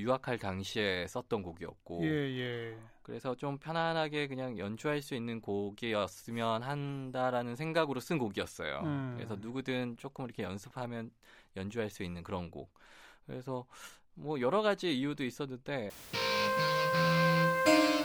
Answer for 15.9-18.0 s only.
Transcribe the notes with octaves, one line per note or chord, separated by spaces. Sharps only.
G#3 A#4 C5
D#3
E2
D3 D#4 F5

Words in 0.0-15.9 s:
유학할 당시에 썼던 곡이었고 예, 예. 그래서 좀 편안하게 그냥 연주할 수 있는 곡이었으면 한다라는 생각으로 쓴 곡이었어요. 음. 그래서 누구든 조금 이렇게 연습하면 연주할 수 있는 그런 곡. 그래서 뭐 여러 가지 이유도 있었는데